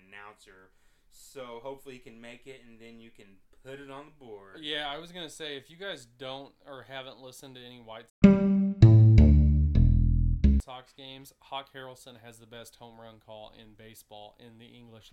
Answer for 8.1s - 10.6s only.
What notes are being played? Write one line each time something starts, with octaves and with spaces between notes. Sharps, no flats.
G3
A2
D2
E1
C#2